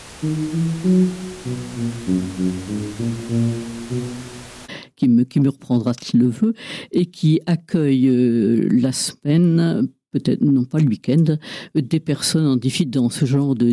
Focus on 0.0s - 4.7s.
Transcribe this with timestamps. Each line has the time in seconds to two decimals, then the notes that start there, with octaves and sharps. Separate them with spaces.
0.23 D#3
0.53 E3
0.84 F#3
1.45 B2
1.77 A#2
2.07 F#2
2.38 F#2
2.68 G#2
2.99 A#2
3.29 A#2
3.90 B2